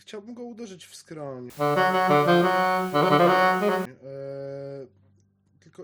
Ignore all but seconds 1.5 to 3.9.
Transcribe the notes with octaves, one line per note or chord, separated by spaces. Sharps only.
D3
F#3
F#3
D3
F3
F#3
D3
F#3
D3
F3
F#3
G#3
F#3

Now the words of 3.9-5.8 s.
E, tylko